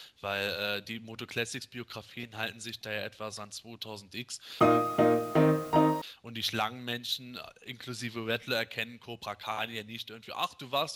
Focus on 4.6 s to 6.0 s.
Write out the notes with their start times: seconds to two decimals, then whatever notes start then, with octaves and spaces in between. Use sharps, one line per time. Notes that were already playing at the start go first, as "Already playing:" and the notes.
4.61 A#2 A#3 D#4 D#6
4.98 A#2 A#3 D#4
5.35 D#3 C4 D#4
5.73 D#3 C4 D#4 A#5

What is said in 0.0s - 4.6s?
weil äh, die Moto Classics Biografien halten sich da ja etwas an 2000X